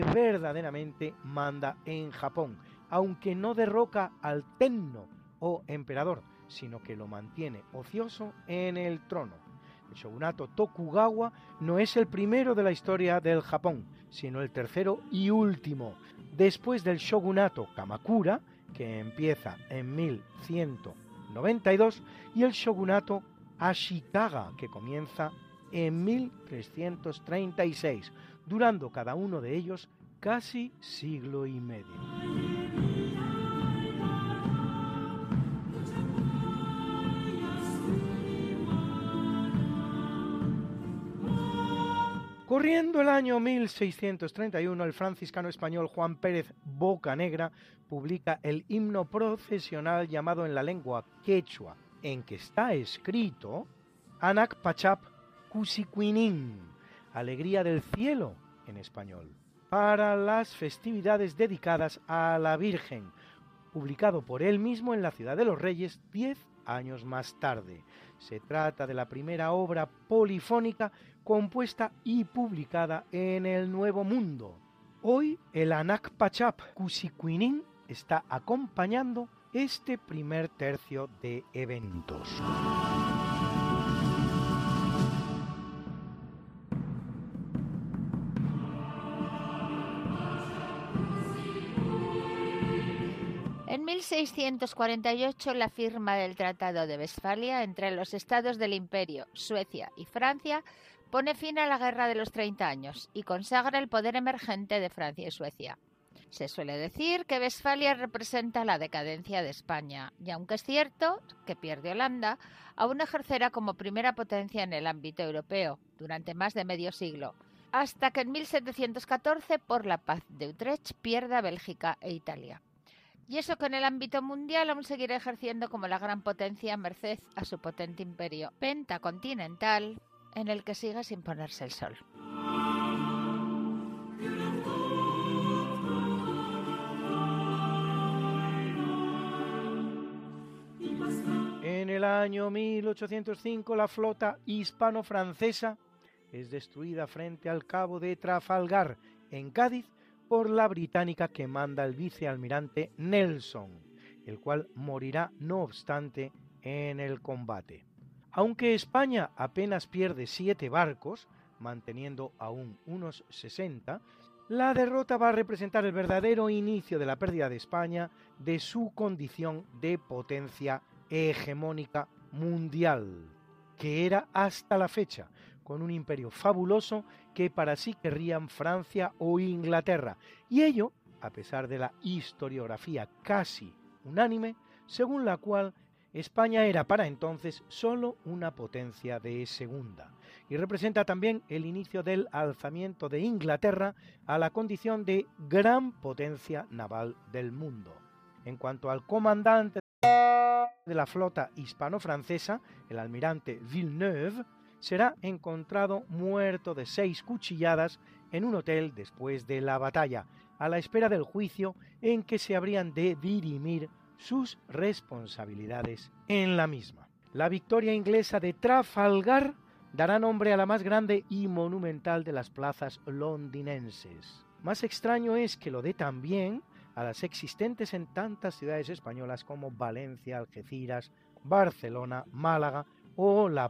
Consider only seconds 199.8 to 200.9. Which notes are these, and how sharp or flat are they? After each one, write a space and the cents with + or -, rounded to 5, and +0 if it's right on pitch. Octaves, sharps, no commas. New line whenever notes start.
B3 -40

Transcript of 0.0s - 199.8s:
verdaderamente manda en Japón, aunque no derroca al tenno o emperador, sino que lo mantiene ocioso en el trono. El shogunato Tokugawa no es el primero de la historia del Japón, sino el tercero y último, después del shogunato Kamakura, que empieza en 1192, y el shogunato Ashikaga, que comienza en 1336, durando cada uno de ellos casi siglo y medio. Corriendo el año 1631, el franciscano español Juan Pérez Bocanegra publica el himno procesional llamado en la lengua quechua, en que está escrito Anak Pachap Cusiquinin, Alegría del Cielo en español, para las festividades dedicadas a la Virgen, publicado por él mismo en la Ciudad de los Reyes diez años más tarde. Se trata de la primera obra polifónica compuesta y publicada en el Nuevo Mundo. Hoy el Anak Pachap Kusikwinin está acompañando este primer tercio de eventos. En 1648 la firma del Tratado de Westfalia entre los estados del Imperio, Suecia y Francia pone fin a la Guerra de los Treinta Años y consagra el poder emergente de Francia y Suecia. Se suele decir que Westfalia representa la decadencia de España, y aunque es cierto que pierde Holanda, aún ejercerá como primera potencia en el ámbito europeo durante más de medio siglo, hasta que en 1714, por la paz de Utrecht, pierda Bélgica e Italia. Y eso que en el ámbito mundial aún seguirá ejerciendo como la gran potencia merced a su potente imperio pentacontinental en el que sigue sin ponerse el sol. En el año 1805 la flota hispano-francesa es destruida frente al cabo de Trafalgar en Cádiz por la británica que manda el vicealmirante Nelson, el cual morirá no obstante en el combate. Aunque España apenas pierde siete barcos, manteniendo aún unos 60, la derrota va a representar el verdadero inicio de la pérdida de España de su condición de potencia hegemónica mundial, que era hasta la fecha, con un imperio fabuloso que para sí querrían Francia o Inglaterra, y ello a pesar de la historiografía casi unánime, según la cual España era para entonces solo una potencia de segunda, y representa también el inicio del alzamiento de Inglaterra a la condición de gran potencia naval del mundo. En cuanto al comandante